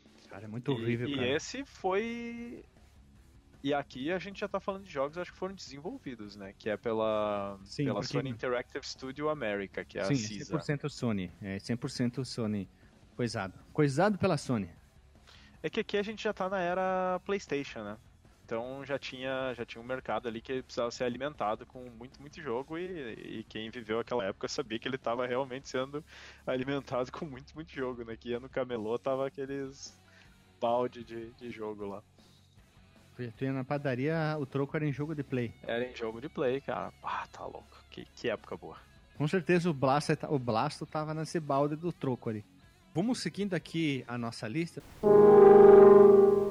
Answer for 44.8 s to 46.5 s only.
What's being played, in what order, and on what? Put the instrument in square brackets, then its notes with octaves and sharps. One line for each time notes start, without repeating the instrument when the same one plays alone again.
[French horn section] A#2 D#3 G4 [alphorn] G#3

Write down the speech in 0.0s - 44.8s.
Cara, é muito horrível, e, cara. E esse foi. E aqui a gente já tá falando de jogos, acho que foram desenvolvidos, né? Que é pela, Sim, pela porque- Sony Interactive Studio America, que é a Sim, CISA. 100% Sony. É 100% Sony. Coisado. Coisado pela Sony. É que aqui a gente já tá na era PlayStation, né? Então já tinha, já tinha um mercado ali que precisava ser alimentado com muito, muito jogo e, e quem viveu aquela época sabia que ele estava realmente sendo alimentado com muito, muito jogo, né? Que ia no camelô, tava aqueles balde de, de jogo lá. Tu ia na padaria, o troco era em jogo de play. Era em jogo de play, cara. Ah, tá louco. Que, que época boa. Com certeza o Blasto, o Blasto tava nesse balde do troco ali. Vamos seguindo aqui a nossa lista.